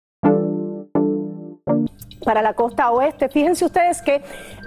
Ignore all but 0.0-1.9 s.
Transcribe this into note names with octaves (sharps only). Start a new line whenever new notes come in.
E3 G3 D4 F4 A4
E3 G3 D4 F4 A4
D3 F3 A#3 D4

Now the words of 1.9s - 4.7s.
para la costa oeste. Fíjense ustedes que